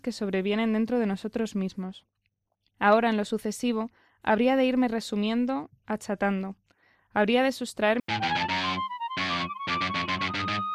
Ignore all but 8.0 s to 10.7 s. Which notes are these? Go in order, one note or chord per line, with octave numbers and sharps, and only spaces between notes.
A2 G#5
E2 G5
G#5
F2
A5
F#2 A#5
C6
C6
B5
A#5
C6
F#2 C#6
F2 D6
C#6
D6
C6
C#6
F2 D6
F#2
C#6
F2
F#2 C6
F#2 C#6
D#6
G2
D#6
G#2